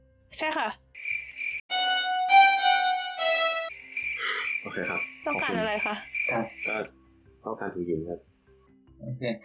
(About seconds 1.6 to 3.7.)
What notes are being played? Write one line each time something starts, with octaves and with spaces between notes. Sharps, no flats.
F#5
G5
F#5
E5